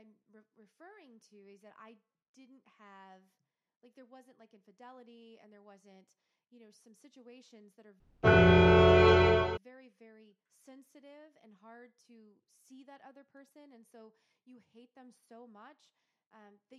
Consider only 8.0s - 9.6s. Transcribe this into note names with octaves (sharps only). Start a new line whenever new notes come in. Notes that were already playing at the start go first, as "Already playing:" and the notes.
F1 A#1 F#3 A3 F#6